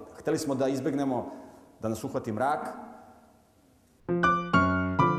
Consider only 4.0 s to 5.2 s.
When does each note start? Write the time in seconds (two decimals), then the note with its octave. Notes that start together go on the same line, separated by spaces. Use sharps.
4.09 F3
4.23 D6 F#6
4.53 F#2 C#6 F6
4.99 D3 F3 B5 D6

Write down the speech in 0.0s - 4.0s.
hteli smo da izbegnemo da nas uhvati mrak,